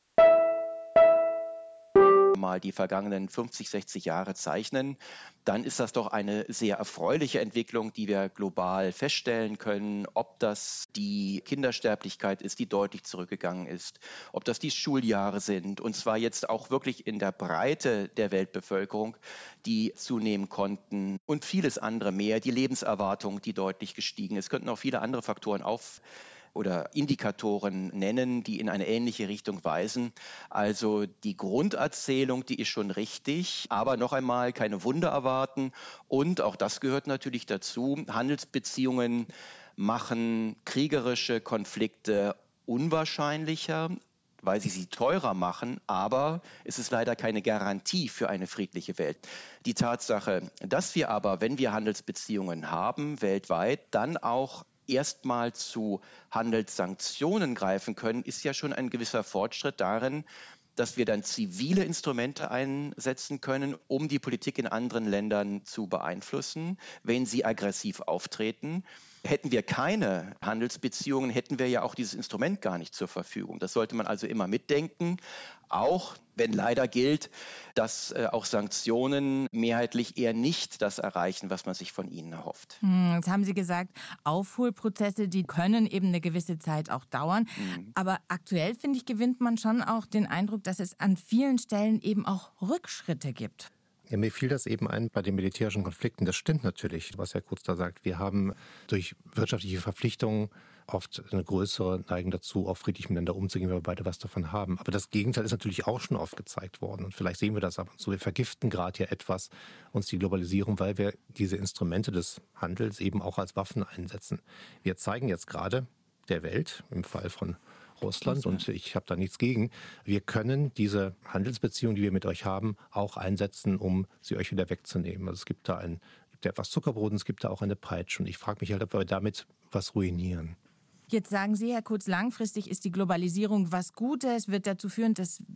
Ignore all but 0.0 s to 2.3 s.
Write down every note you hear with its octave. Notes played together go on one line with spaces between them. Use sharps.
E5
E5
G4